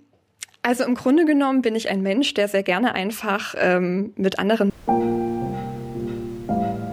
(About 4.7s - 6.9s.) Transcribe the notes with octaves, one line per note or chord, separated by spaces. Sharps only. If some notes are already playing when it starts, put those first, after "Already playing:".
A#2 F3 A#3 G5
C3 G3 A#3
A#2 G3 A#3
A2 E3 G3 F5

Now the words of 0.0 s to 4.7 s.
also im Grunde genommen bin ich ein Mensch, der sehr gerne einfach ähm, mit anderen